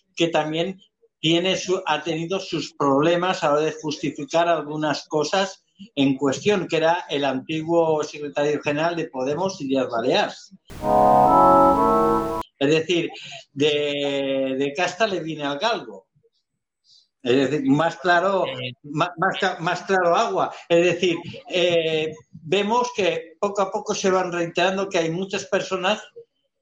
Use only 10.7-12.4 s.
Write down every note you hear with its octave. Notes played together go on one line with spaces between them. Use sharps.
C#3 G#3 B3 D#4
F#3 C#4 E4 A4
D#3 A3 E4 A4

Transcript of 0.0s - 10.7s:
que también tiene su, ha tenido sus problemas a la hora de justificar algunas cosas en cuestión, que era el antiguo secretario general de Podemos, Díaz Baleares.